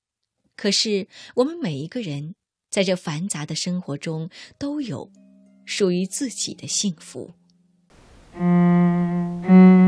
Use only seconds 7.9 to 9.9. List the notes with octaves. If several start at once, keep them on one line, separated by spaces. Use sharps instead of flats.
F3
F#3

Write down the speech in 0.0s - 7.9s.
可是，我们每一个人在这繁杂的生活中，都有属于自己的幸福。